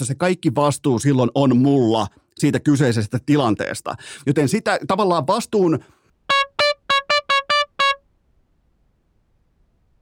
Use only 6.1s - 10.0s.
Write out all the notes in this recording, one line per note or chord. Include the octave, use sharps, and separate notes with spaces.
C#5
D5
C#5
D5
C#5
D5
C#5